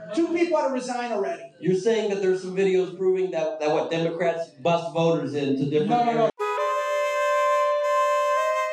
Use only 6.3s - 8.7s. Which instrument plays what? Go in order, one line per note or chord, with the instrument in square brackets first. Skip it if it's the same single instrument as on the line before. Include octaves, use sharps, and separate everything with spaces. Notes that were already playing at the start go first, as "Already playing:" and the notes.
[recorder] G#4 [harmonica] B4
[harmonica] C5 [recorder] D5
[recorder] D5
[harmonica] C5
[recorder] D#5